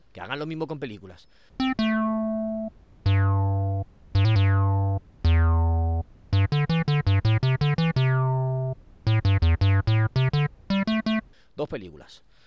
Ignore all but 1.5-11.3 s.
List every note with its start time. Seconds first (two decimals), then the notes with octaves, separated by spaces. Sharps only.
1.60 C4
1.79 A3
3.06 G2
4.15 G2
4.25 A2
4.36 G2
5.25 E2
6.33 G2
6.52 D3
6.70 E3
6.88 D3
7.07 G2
7.25 A2
7.43 C3
7.61 D3
7.78 E3
7.96 C3
9.07 A2
9.25 G2
9.42 E2
9.61 G2
9.87 A2
10.16 C3
10.33 D3
10.70 G3
10.87 A3
11.06 A3